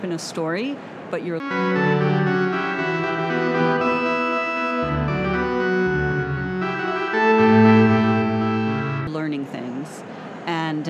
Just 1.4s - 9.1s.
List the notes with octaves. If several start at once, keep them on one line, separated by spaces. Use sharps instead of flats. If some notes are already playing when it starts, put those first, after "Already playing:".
Already playing: C#4
F#3 B4
D3 A4
F#3 G4
C#4 F#4
E4 G4
E3 F#4
E3 G4
G4
B3 F#4
B3 G4
B3 E5
E4
E4
B3
D2
F#3 D5
G4
B3 F#4
F#3
D2
C#3
F#3
E4 G4
F#4
E4
G4
A3 A4
A2 G4
E4 G4
A2 G4
A2
E4
C#3